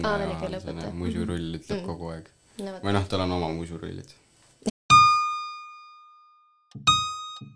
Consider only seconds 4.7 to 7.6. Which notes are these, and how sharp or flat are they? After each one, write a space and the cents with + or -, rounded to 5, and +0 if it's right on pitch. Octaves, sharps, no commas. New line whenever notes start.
D#6 -35
D#6 +5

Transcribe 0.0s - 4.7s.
Aa, vene keele õpetaja. musurull ütleb Mhm. kogu aeg No või noh, tal on oma musurullid.